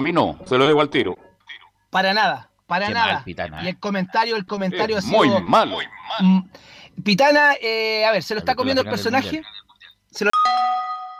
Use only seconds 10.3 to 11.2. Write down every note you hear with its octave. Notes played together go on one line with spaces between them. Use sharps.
D#6
F#5
D#6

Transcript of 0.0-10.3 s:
mí no, se lo dejo al tiro. Para nada, para Qué nada. mal, Y el comentario, el comentario Es ha sido muy malo. Mm, Pitana, eh, a ver, se lo está comiendo el personaje. Se lo